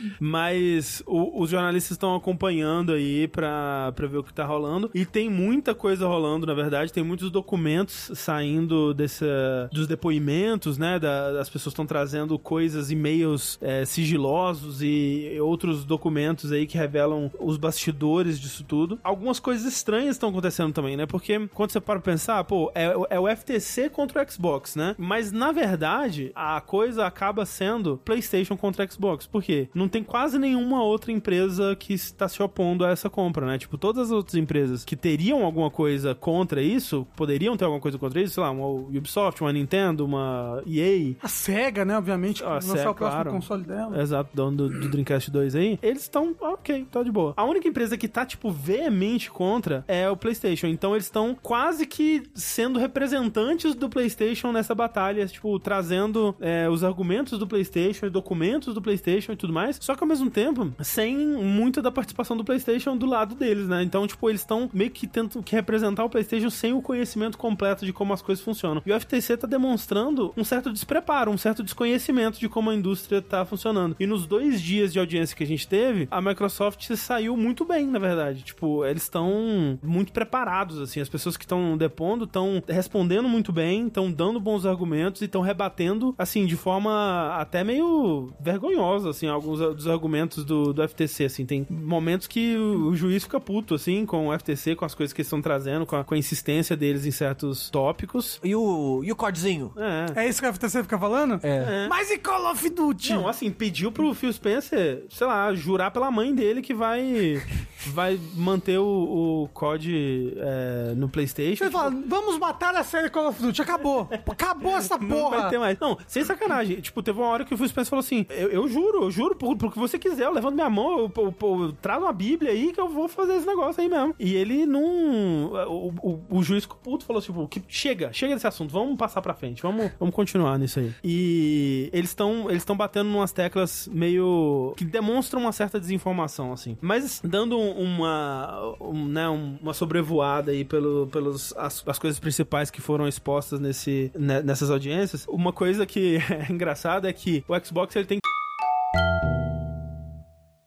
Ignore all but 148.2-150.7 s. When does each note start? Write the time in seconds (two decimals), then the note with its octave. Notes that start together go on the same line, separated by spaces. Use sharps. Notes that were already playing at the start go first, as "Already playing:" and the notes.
148.24 D6 D#6 C#7
148.59 F#5 A5
148.94 F2 E5 F6 G7
149.22 D#2 B2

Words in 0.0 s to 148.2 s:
Mas o- os jornalistas estão acompanhando aí pra, pra ver o que tá rolando. E tem muita coisa rolando, na verdade. Tem muitos documentos saindo desse, dos depoimentos, né? Da- as pessoas estão trazendo coisas, e-mails é, sigilosos e outros documentos aí que revelam os bastidores disso tudo. Algumas coisas estranhas estão acontecendo também, né? Porque quando você para pensar, pô, é, é o FTC contra o Xbox, né? Mas na verdade, a coisa acaba sendo PlayStation contra Xbox. Por quê? Não tem quase nenhuma outra empresa que está se opondo a essa compra, né? Tipo, todas as outras empresas que teriam alguma coisa contra isso, poderiam ter alguma coisa contra isso, sei lá, uma Ubisoft, uma Nintendo, uma EA. A SEGA, né, obviamente, A lançar SEGA, o próximo claro. console dela. Exato, dono do, do Dreamcast 2 aí. Eles estão, ok, tá de boa. A única empresa que tá, tipo, veemente contra é o PlayStation. Então eles estão quase que sendo representantes do PlayStation nessa batalha, tipo, trazendo é, os argumentos do PlayStation, documentos do PlayStation e tudo mais. Só que ao mesmo tempo, sem muita da participação do PlayStation do lado deles, né? Então, tipo, eles estão meio que tentam que representar o PlayStation sem o conhecimento completo de como as coisas funcionam. E o FTC tá demonstrando um certo despreparo, um certo desconhecimento de como a indústria tá funcionando. E nos dois dias de audiência que a gente teve, a Microsoft saiu muito bem, na verdade. Tipo, eles estão muito preparados, assim. As pessoas que estão depondo estão respondendo muito bem, estão dando bons argumentos e estão rebatendo, assim, de forma até meio vergonhosa, assim, alguns dos argumentos do, do FTC, assim. Tem momentos que o, o juiz fica puto, assim, com o FTC, com as coisas que eles estão trazendo, com a, com a insistência deles em certos tópicos. E o, e o codzinho? É. É isso que a FTC fica falando? É. Mas e Call of Duty? Não, assim, pediu pro Phil Spencer, sei lá, jurar pela mãe dele que vai vai manter o, o COD é, no PlayStation. Ele fala, vamos matar a série Call of Duty. Acabou. Acabou essa Não vai porra. ter mais. Não, sem sacanagem. tipo, teve uma hora que o Phil Spencer falou assim: Eu, eu juro, eu juro, por, por que você quiser, eu levanto minha mão, eu, eu, eu, eu trago uma Bíblia aí que eu vou fazer esse negócio aí mesmo. E ele não. O, o, o juiz ficou puto falou tipo: que, chega, chega desse assunto, vamos passar pra frente, vamos, vamos continuar nisso aí. E eles estão eles estão batendo umas teclas meio. que demonstram uma certa desinformação, assim. Mas dando um- uma. um, né, um- uma sobrevoada aí pelo, pelos as, as coisas principais que foram expostas nesse, ne- nessas audiências, uma coisa que é engraçada é que o Xbox ele tem